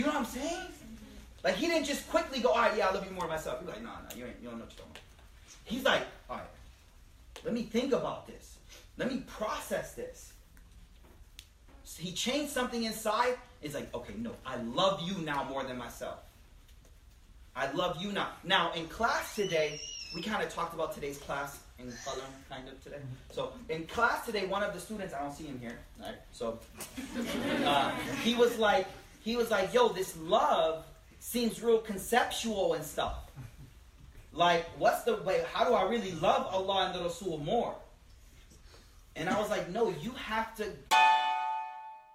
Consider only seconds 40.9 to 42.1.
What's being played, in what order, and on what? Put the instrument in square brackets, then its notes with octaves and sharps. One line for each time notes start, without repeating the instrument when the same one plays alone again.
[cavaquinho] D#5 F#5 A5 C#6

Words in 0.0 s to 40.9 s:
know what I'm saying? Like he didn't just quickly go, all right, yeah, I love you more than myself. He's like, no, no, you ain't you don't know what you're talking about. He's like, all right, let me think about this. Let me process this. So he changed something inside. It's like, okay, no, I love you now more than myself. I love you now. Now, in class today, we kind of talked about today's class in Qalam, kind of today. So, in class today, one of the students, I don't see him here, right? So, uh, he was like, he was like, yo, this love seems real conceptual and stuff. Like, what's the way? How do I really love Allah and the Rasul more? And I was like, no, you have to